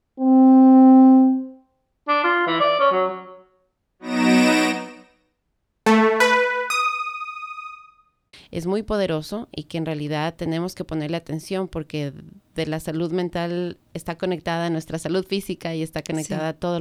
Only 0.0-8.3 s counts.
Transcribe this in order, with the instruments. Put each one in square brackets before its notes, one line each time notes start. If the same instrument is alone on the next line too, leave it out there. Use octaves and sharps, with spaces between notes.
[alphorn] C4
[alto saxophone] D4
F4
E3
D5
C#4
F#3
[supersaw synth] F#3 B3 D#4 A#6 D7 E7
A3
B4
D#6